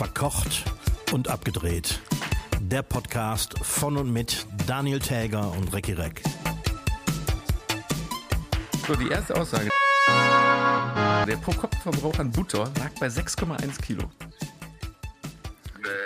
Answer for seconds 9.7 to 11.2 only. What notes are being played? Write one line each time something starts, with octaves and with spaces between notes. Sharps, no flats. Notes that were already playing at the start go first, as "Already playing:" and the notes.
Already playing: C#5
B2 G#3 C#4 F4
G#2 F3 G#3 D#4 G#4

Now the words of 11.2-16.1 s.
Der Pro-Kopf-Verbrauch an Butter lag bei 6,1 Kilo. Nee,